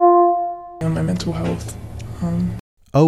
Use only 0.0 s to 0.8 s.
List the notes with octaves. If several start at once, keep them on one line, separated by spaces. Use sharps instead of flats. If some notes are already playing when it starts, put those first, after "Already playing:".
Already playing: F4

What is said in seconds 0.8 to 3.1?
on my mental health. Um, ئەو